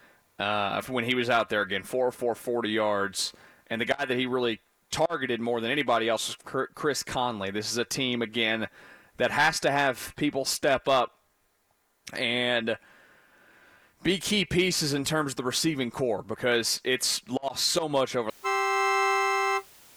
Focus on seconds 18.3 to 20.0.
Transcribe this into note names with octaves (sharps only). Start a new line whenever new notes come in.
G4 C6 E6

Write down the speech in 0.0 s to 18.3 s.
Uh, when he was out there again, four four forty yards, and the guy that he really targeted more than anybody else was Chris Conley. This is a team again that has to have people step up and be key pieces in terms of the receiving corps because it's lost so much over